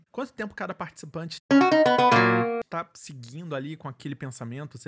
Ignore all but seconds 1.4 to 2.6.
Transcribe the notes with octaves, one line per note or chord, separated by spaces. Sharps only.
C#4
F#4
D#4
B3
B3
A#2 F#3 A#3